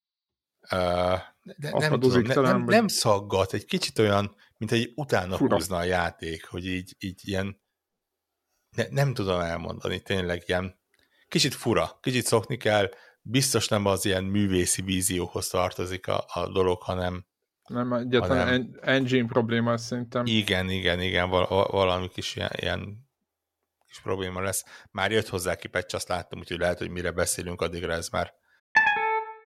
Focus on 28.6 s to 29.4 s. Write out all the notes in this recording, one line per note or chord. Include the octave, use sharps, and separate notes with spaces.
A5
G#5
A4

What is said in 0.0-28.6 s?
uh, de nem, tudom, ne, nem, nem szaggat, egy kicsit olyan, mint egy utána Fura. húzna a játék, hogy így, így ilyen ne, nem tudom elmondani, tényleg ilyen kicsit fura, kicsit szokni kell, biztos nem az ilyen művészi vízióhoz tartozik a, a dolog, hanem nem, egyetlen hanem, engine probléma szerintem. Igen, igen, igen, val- valami kis ilyen, ilyen kis probléma lesz. Már jött hozzá ki patch, azt láttam, úgyhogy lehet, hogy mire beszélünk, addigra ez már